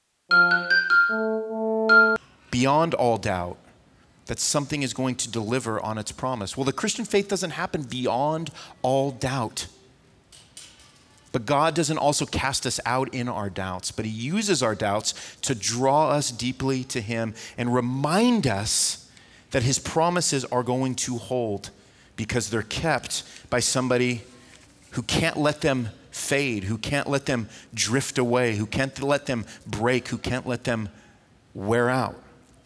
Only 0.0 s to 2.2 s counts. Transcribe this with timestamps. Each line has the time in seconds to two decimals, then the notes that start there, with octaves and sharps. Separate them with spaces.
0.31 F3 F6
0.51 F#6
0.70 G6
0.90 F6
1.10 A3
1.49 A3
1.89 F6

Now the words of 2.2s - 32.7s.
beyond all doubt that something is going to deliver on its promise. Well, the Christian faith doesn't happen beyond all doubt. But God doesn't also cast us out in our doubts, but He uses our doubts to draw us deeply to Him and remind us that His promises are going to hold because they're kept by somebody who can't let them fade, who can't let them drift away, who can't let them break, who can't let them wear out.